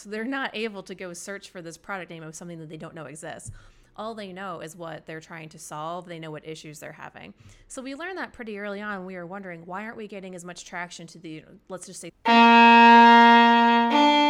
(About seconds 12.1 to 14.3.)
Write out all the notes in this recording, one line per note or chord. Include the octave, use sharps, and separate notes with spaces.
A#3
D4